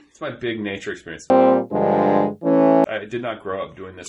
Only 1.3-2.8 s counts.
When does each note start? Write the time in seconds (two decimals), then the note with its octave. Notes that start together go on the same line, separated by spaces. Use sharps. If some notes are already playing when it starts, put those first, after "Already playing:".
Already playing: A#2 G3 C4
1.72 G2 D3 F3 G#3
2.41 E3 A3 C#4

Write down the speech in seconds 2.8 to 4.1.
I did not grow up doing this.